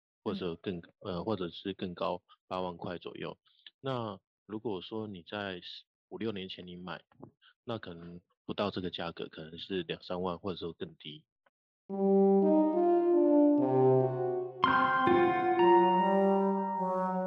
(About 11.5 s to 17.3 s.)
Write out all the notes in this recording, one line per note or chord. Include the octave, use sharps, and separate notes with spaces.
G3
D#4
F4
D4
C3
F#4
C4 C6 F6 G6
F4 F#5
F#3 A#5
G3
F#3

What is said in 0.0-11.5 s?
或者更呃，或者是更高八万块左右。那如果说你在五六年前你买，那可能不到这个价格，可能是两三万，或者说更低。